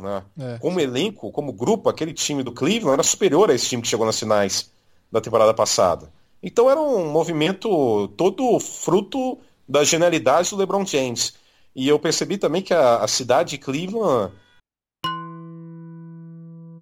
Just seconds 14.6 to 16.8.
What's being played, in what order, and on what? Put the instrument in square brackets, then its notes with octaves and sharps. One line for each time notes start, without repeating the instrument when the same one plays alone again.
[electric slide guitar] E3 [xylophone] C6 F#6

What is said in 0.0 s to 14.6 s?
Né? É. Como elenco, como grupo, aquele time do Cleveland era superior a esse time que chegou nas finais da temporada passada. Então era um movimento todo fruto da genialidade do LeBron James. E eu percebi também que a, a cidade de Cleveland